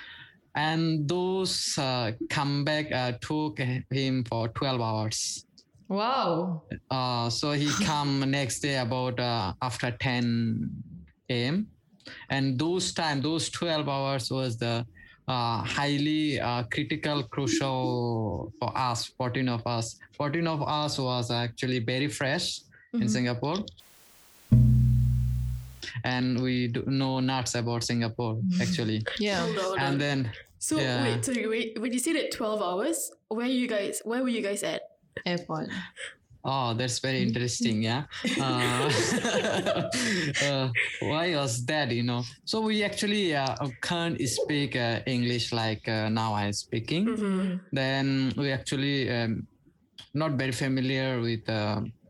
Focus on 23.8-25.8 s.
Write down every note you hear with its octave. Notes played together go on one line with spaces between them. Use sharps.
B1 B2 A3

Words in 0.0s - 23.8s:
And those uh, come back uh, took him for 12 hours. Wow. Uh, so he come next day about uh, after 10 a.m. And those time, those 12 hours was the uh, highly uh, critical, crucial for us, 14 of us. 14 of us was actually very fresh in Singapore